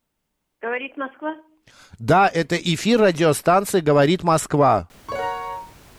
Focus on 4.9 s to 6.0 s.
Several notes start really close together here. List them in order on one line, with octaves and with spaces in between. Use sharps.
C#6 C#5 F#5 A#4 A#5